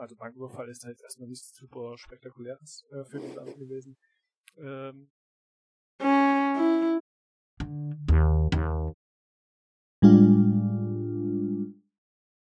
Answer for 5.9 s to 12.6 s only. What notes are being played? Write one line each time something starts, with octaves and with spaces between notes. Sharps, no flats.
C#4
E4
D3
D#2
D#2
A2 G3 G#3 D4 F4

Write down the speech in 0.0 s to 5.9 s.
Also Banküberfall ist da jetzt erstmal nichts super spektakuläres äh, für die Banken gewesen. Ähm,